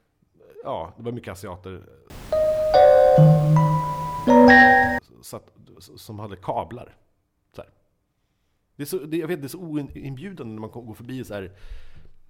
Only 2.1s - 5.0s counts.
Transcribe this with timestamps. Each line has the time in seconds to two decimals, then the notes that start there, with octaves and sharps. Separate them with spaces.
2.33 D#5
2.74 C5 D5 F#5
3.18 D#3
3.56 B5
4.27 B3 B4 C#5 D5 A#5
4.48 G5 G#6 A#6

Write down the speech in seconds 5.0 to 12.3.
satt, som hade kablar. Så. Det så, det, jag vet, det är så oinbjudande när man går förbi så här...